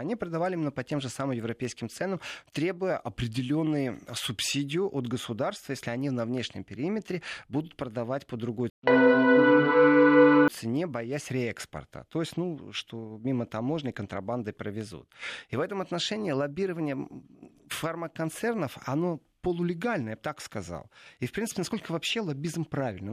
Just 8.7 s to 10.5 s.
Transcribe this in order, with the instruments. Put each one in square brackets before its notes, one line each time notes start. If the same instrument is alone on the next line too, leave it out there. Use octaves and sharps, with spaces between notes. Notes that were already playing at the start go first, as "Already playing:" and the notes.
[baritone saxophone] C3 [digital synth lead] B4
[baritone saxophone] C3
D3
D3